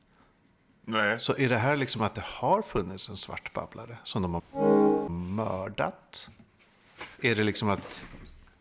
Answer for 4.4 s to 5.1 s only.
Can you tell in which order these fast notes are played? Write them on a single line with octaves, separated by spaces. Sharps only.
C#4 D#3 G#3